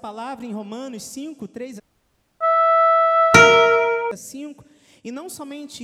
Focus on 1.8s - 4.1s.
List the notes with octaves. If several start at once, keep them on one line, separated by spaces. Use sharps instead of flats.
E5
A#4